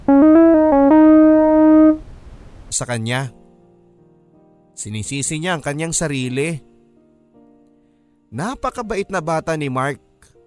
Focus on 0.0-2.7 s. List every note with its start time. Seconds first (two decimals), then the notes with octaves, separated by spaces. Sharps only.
0.08 C#4
0.22 D#4
0.35 E4
0.54 D#4
0.72 C#4
0.90 D#4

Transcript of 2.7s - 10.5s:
sa kanya. Sinisisi niya ang kanyang sarili. Napakabait na bata ni Mark